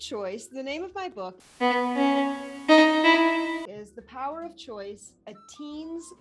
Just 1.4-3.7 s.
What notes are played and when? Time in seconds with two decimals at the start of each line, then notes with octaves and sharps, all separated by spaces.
1.61 B3
1.97 C#4
2.69 D#4
3.04 E4